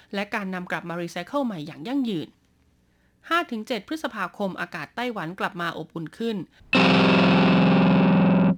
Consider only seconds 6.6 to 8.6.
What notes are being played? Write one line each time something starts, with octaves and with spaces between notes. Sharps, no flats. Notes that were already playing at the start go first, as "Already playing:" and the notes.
F3 G3 C4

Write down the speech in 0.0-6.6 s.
และการนำกลับมารีไซเคิลใหม่อย่างยั่งยืน 5-7 พฤษภาคมอากาศไต้หวันกลับมาอบอุ่นขึ้น